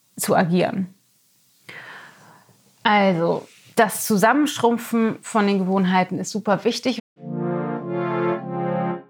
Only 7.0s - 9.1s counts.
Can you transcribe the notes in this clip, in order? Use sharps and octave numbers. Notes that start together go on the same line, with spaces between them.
D3 F3 A#3
C#3 F3 A3 C#4 F4
C#3 F3 G#3 C4